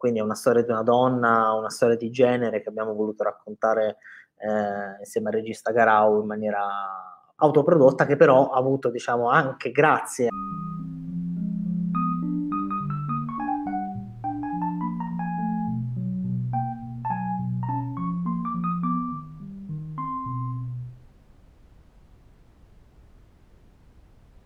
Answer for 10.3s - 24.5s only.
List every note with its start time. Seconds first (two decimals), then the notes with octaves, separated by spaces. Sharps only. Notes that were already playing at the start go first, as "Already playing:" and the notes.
Already playing: G3 C#4 D#6
10.51 E3
10.79 C4
11.08 F3
11.37 G#3
11.65 F3
11.94 B3 D#6
12.23 D4
12.51 G3 D#6
12.71 D#6
12.81 D3
12.90 E6
13.08 A#3 D#6
13.29 C#6
13.38 D4 G#5
13.48 G5
13.66 G3 F#5
13.95 A#2
14.24 D4 G5
14.43 G#5
14.53 F3
14.62 A5
14.81 A#3 B5
15.00 A#5
15.10 F3
15.19 G#5
15.38 A3
15.68 B2
15.97 F#3
16.25 B2
16.53 A#3 G5
16.82 B2
17.05 A5
17.10 F#3 G#5
17.39 B2
17.63 A#5
17.69 C#4 A5
17.97 F3 C#6
18.26 A#3 C6
18.45 D6
18.54 F3
18.64 D#6
18.83 B3 D6
19.12 D#3
19.40 G3
19.69 D#3
19.98 C4 C6
20.26 B2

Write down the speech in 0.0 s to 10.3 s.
Quindi è una storia di una donna, una storia di genere che abbiamo voluto raccontare eh, insieme al regista Garau in maniera autoprodotta che però ha avuto, diciamo, anche grazie